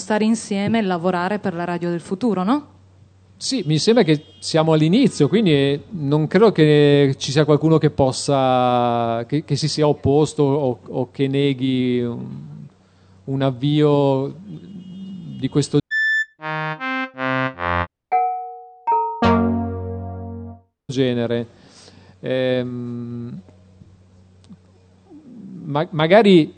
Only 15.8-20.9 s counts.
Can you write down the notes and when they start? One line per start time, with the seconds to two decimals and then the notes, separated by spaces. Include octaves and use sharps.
15.91 A6
16.41 D#3
16.79 C4
17.16 C3
17.56 F2
18.12 A#4 F#5 G#5
18.87 A4 A#5
19.22 F#2 A#3